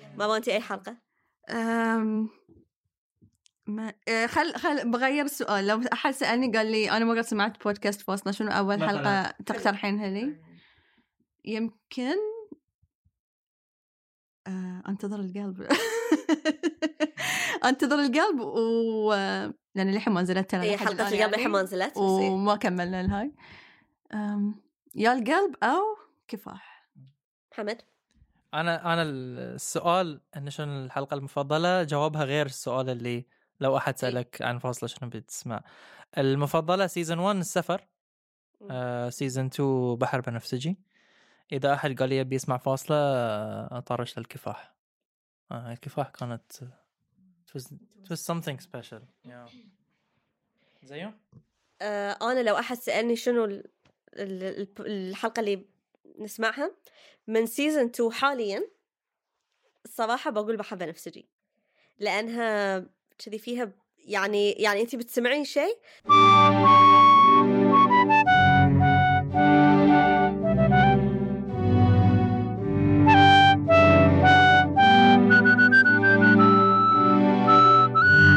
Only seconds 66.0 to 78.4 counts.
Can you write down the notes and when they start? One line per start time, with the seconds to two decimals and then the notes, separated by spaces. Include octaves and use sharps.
66.09 A2 G3 D4 G4 D6
66.64 C#6
67.18 B2 G3 D4
67.72 C#6
67.90 B5
68.09 A5
68.26 G1 F#2 C#3 F#5
68.80 F#5
69.34 D2 D3 G3 D4 G4 F#5
69.89 F#5
70.42 C#2 B2 G3 E5
70.57 E5
70.71 F#5
70.83 G5
71.52 A1 G2 F#3 B3 F#4
72.60 A1 G2 D3 G3
73.06 A5
73.14 G5
73.68 F#2 C#3 E3 G3 D4 E5
74.22 F#5
74.76 A2 G3 B3 G5
75.30 F#6
75.45 F#6
75.58 F#6
75.72 G6
75.84 A2 G3 D4 G4 F#6
76.03 G6
76.21 F#6
76.39 E6
76.93 B2 G3 D4 F#4
77.48 E6
77.95 E6
78.02 G1 F#2 D3 G3 F#6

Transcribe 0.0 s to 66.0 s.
ما أنت أي حلقة؟ أم... ما آه، خل خل بغير السؤال لو أحد سألني قال لي أنا ما قد سمعت بودكاست فاصلة شنو أول مثلاً. حلقة تقترحينها لي؟ يمكن آه، أنتظر القلب. أنتظر القلب و لأن للحين ما نزلت ترى اي لحد حلقه القلب يعني. الحين ما نزلت إيه. وما كملنا الهاي. أم، يا القلب أو كفاح. محمد؟ أنا أنا السؤال إن شنو الحلقة المفضلة؟ جوابها غير السؤال اللي لو أحد سألك عن فاصلة شنو بتسمع. المفضلة season 1 السفر. آه season 2 بحر بنفسجي. إذا أحد قال لي يبي يسمع فاصلة آه، أطرش للكفاح. آه الكفاح كانت it was, it was something special. Yeah. زيه آه أنا لو أحد سألني شنو ال- ال- ال- الحلقة اللي نسمعها من season 2 حاليا الصراحه بقول بحر بنفسجي لأنها كذي فيها يعني يعني انت بتسمعين شيء